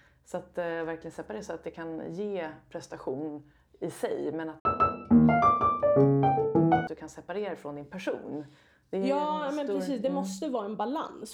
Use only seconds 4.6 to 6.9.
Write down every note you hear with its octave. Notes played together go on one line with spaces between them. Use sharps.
E6
E6
D#2
F5
D6
D6
D5
C#3
G5
A4
E3
F#5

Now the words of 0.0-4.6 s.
Så att eh, verkligen separera så att det kan ge prestation i sig men att